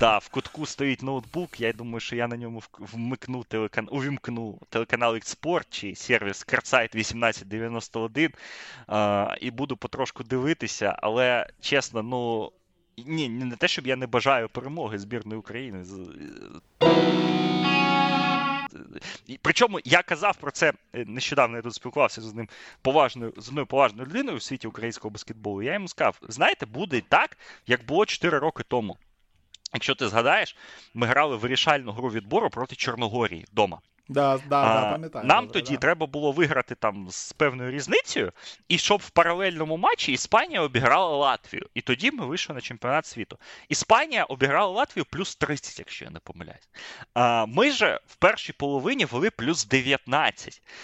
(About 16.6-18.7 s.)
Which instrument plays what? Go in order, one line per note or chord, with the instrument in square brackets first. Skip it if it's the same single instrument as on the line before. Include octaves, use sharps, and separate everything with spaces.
[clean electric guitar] D#3 F3 F#3 [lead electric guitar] B3 A#5 [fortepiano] E4 B4
[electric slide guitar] C#4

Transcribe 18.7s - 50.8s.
Причому я казав про це е, нещодавно. Я тут спілкувався з одним поважною з одною поважною людиною у світі українського баскетболу. Я йому сказав: знаєте, буде так, як було 4 роки тому. Якщо ти згадаєш, ми грали вирішальну гру відбору проти Чорногорії вдома. Да, да, а, да, пам'ятаю. Нам добре, тоді да. треба було виграти там з певною різницею, і щоб в паралельному матчі Іспанія обіграла Латвію. І тоді ми вийшли на чемпіонат світу. Іспанія обіграла Латвію плюс 30, якщо я не помиляюсь. А, Ми же в першій половині вели плюс 19